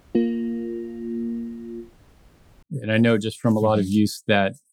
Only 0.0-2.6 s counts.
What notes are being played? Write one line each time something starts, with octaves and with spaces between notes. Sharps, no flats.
A#3 F4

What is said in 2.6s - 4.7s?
And I know just from a lot of mm-hmm. use that,